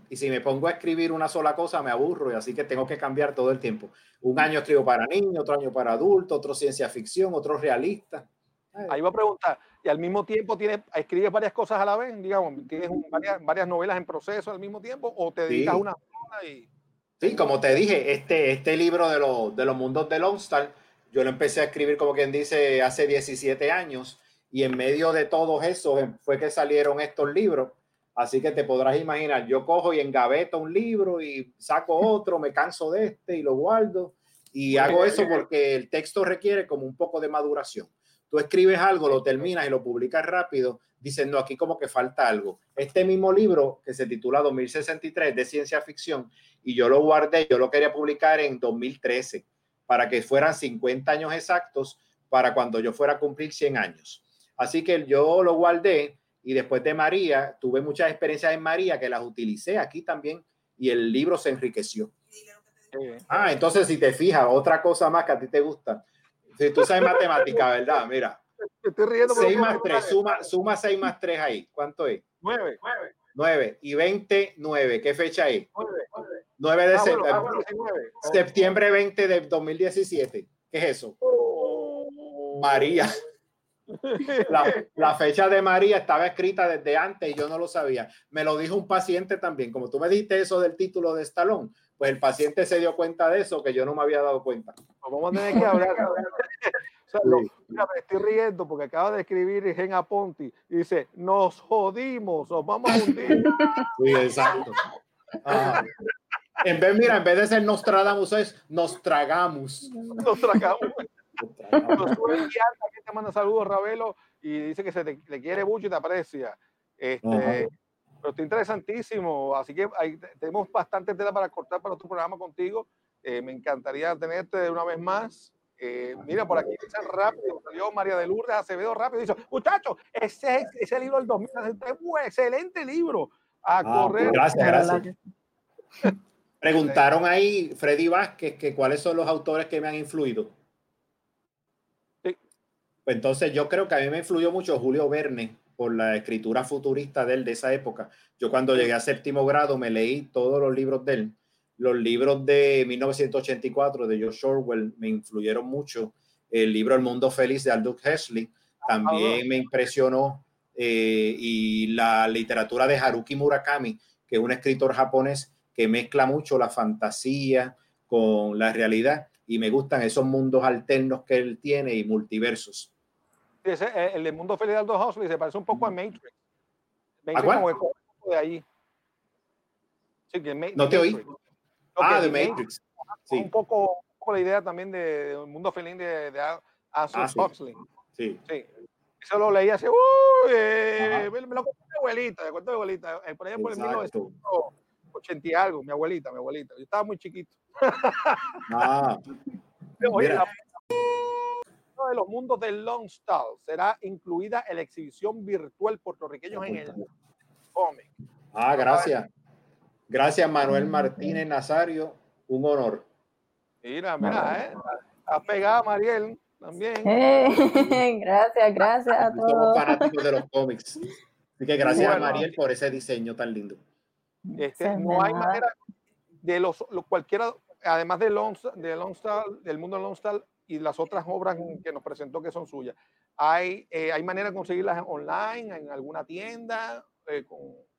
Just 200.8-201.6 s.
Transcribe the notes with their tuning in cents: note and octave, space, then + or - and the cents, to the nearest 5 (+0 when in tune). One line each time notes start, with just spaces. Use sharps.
B4 -40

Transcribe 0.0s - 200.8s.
Y si me pongo a escribir una sola cosa, me aburro. Y así que tengo que cambiar todo el tiempo. Un año escribo para niños, otro año para adultos, otro ciencia ficción, otro realista. Ahí va a preguntar, y al mismo tiempo tienes, escribes varias cosas a la vez, digamos, tienes varias, varias novelas en proceso al mismo tiempo, o te dedicas a una y Sí, como te dije, este, este libro de, de los mundos de Lone Star, yo lo empecé a escribir, como quien dice, hace 17 años, y en medio de todos esos fue que salieron estos libros. Así que te podrás imaginar, yo cojo y engaveto un libro y saco otro, me canso de este y lo guardo. Y hago eso porque el texto requiere como un poco de maduración. Tú escribes algo, lo terminas y lo publicas rápido, diciendo aquí como que falta algo. Este mismo libro que se titula 2063 de ciencia ficción y yo lo guardé, yo lo quería publicar en 2013 para que fueran 50 años exactos para cuando yo fuera a cumplir 100 años. Así que yo lo guardé y después de María tuve muchas experiencias en María que las utilicé aquí también y el libro se enriqueció. Ah, entonces si te fijas, otra cosa más que a ti te gusta. Si tú sabes matemática, ¿verdad? Mira. Estoy riendo 6 más 3, suma, suma 6 más 3 ahí. ¿Cuánto es? 9. 9. Y 20, 9. ¿Qué fecha es? 9. 9 de ah, septiembre. Ah, bueno, septiembre 20 de 2017. ¿Qué es eso? Oh. María. La, la, fecha de María estaba escrita desde antes y yo no lo sabía. Me lo dijo un paciente también. Como tú me dijiste eso del título de Estalón, pues el paciente se dio cuenta de eso que yo no me había dado cuenta. Vamos a tener que hablar. mira, me estoy riendo porque acaba de escribir Gen Aponti y dice: Nos jodimos, nos vamos a hundir. Sí, exacto. En vez, mira, en vez de ser Nostradamus, es nos tragamos. Nos tragamos. que te manda saludos, Ravelo, y dice que se te, le quiere mucho y te aprecia. Este, pero está interesantísimo, así que tenemos bastante tela para cortar para otro programa contigo. Eh, me encantaría tenerte una vez más. Eh, mira, por aquí dice rápido, salió María de Lourdes Acevedo rápido, dice, muchachos, ese, ese libro del 2000 es un excelente libro. A ah, correr. Gracias, gracias. Preguntaron ahí, Freddy Vázquez, que cuáles son los autores que me han influido. Sí. Pues entonces yo creo que a mí me influyó mucho Julio Verne por la escritura futurista de él de esa época. Yo cuando llegué a séptimo grado me leí todos los libros de él. Los libros de 1984 de George Orwell me influyeron mucho. El libro El Mundo Feliz de Aldous Huxley también me impresionó. Eh, y la literatura de Haruki Murakami, que es un escritor japonés que mezcla mucho la fantasía con la realidad y me gustan esos mundos alternos que él tiene y multiversos. Eh, el, mundo feliz de Aldo Huxley se parece un poco a Matrix. Matrix como de ahí. Sí, que no te oí. ah, de Matrix. Sí. Un, poco, un poco la idea también de, un mundo feliz de, de Aldous ah, Huxley. Sí. sí. Eso lo leí hace, uh, eh, me, lo contó mi abuelita, me contó mi abuelita, eh, por allá por el 1980 y algo, mi abuelita, mi abuelita. Yo estaba muy chiquito. Ah, Oye,